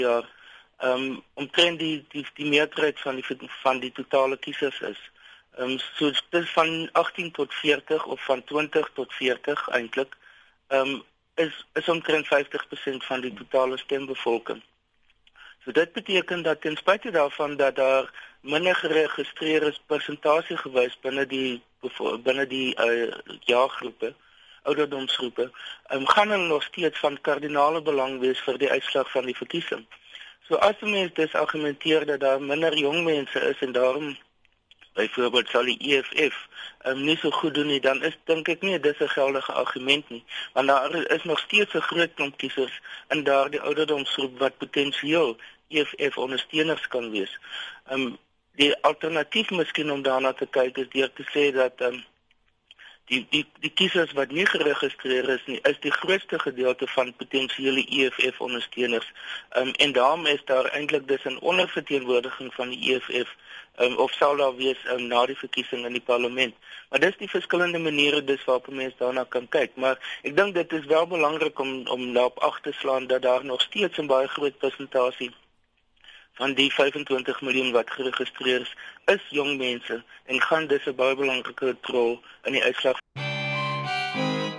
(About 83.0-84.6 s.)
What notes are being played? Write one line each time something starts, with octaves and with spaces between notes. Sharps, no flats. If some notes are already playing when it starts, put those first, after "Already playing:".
C#2 D4 G5
B5 C6
G4 F#5 F6
D#3 G#3 C4 G#5 B5 D#6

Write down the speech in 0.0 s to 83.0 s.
jaar ehm um, omtrent die die die meerderheid van die van die totale kiesers is. Ehm um, so dis van 18 tot 40 of van 20 tot 40 eintlik. Ehm um, is is omtrent 50% van die totale stembevolking. So dit beteken dat ten spyte daarvan dat daar minder geregistreer is persentasie gewys binne die binne die uh, jaargroepe, ouderdomsgroepe, um, gaan hulle nog steeds van kardinale belang wees vir die uitslag van die verkiesing. So as mense dis argumenteer dat daar minder jong mense is en daarom byvoorbeeld sal die EFF um, nie so goed doen nie, dan is dink ek nie dis 'n geldige argument nie, want daar is nog steeds 'n groot klomp kiesers in daardie ouderdomsgroep wat potensieel EFF ondersteuners kan wees. Um die alternatief miskien om daarna te kyk is deur te sê dat um die die die kiesers wat nie geregistreer is nie is die grootste gedeelte van potensiële EFF ondersteuners. Um en daarom is daar eintlik dis 'n onderverteenwoordiging van die EFF um, of sal daar wees um, na die verkiesing in die parlement. Maar dis die verskillende maniere dis waarop mense daarna kan kyk, maar ek dink dit is wel belangrik om om daarop ag te slaan dat daar nog steeds 'n baie groot persentasie van die 25 miljoen wat geregistreer is, is jong mense en gaan dis 'n baie belangrike rol in die uitslag